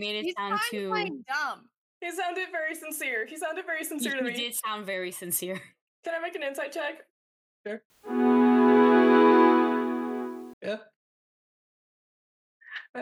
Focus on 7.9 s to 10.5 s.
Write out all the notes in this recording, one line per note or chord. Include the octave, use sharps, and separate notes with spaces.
B3 E4 F#4 G#4